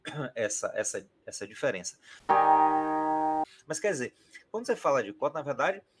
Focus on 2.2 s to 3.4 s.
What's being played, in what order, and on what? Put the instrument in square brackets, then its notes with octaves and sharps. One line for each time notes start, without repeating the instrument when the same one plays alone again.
[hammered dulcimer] D#3 D#4 G4 G#5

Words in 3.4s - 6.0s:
Mas quer dizer, quando você fala de cota, na verdade,